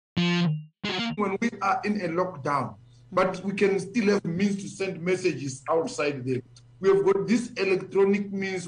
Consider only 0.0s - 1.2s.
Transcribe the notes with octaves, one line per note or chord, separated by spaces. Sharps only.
F3
G#3
F#3
A#3